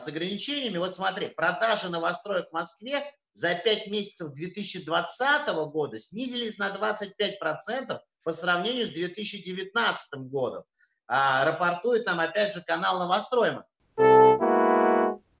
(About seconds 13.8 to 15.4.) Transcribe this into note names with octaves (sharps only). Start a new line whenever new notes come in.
C2 C3 A4
G#3 A#3 B3 E4 F#4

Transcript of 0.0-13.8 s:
с ограничениями. Вот смотри, продажи новостроек в Москве за 5 месяцев 2020 года снизились на 25% по сравнению с 2019 годом. А, рапортует нам опять же канал Новостроема.